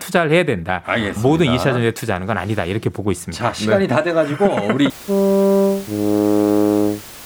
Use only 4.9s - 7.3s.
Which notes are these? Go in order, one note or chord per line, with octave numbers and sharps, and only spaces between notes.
G3
G#2